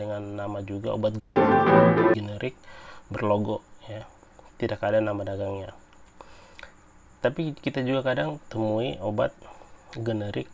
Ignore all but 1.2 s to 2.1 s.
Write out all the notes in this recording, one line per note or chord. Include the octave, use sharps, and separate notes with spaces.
G2 D3 A3 C4 G4
G4
A1 A2 E3 B3
A2 F3 A3